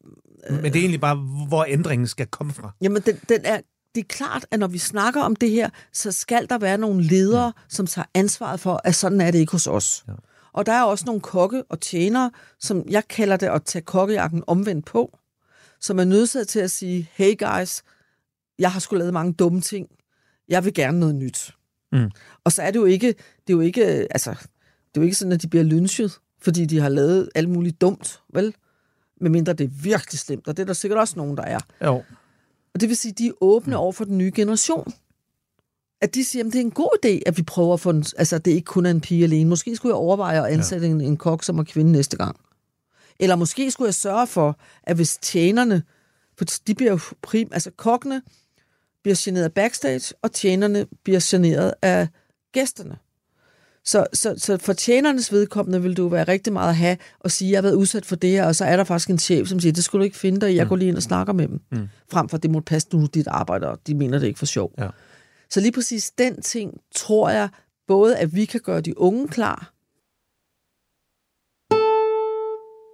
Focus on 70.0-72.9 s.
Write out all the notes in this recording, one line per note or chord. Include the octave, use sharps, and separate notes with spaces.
A4